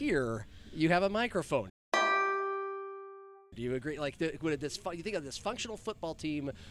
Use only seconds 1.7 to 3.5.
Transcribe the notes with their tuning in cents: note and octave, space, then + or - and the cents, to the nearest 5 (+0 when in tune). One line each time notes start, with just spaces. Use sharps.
G4 +0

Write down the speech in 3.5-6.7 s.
Do you agree? Like, the, would a dysfu- you think of this functional football team